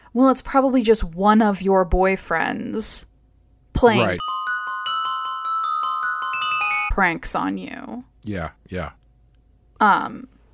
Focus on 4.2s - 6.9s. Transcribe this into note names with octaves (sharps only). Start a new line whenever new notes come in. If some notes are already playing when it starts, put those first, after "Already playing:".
Already playing: D#6 F#7
C6
F#6
C6
E6 F#7
C6
C6
E6
D#6
C6
F#6
C6
E7
D#6 F#7
E7
G#5 D#7
C#7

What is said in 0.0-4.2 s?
well, it's probably just one of your boyfriends playing Right.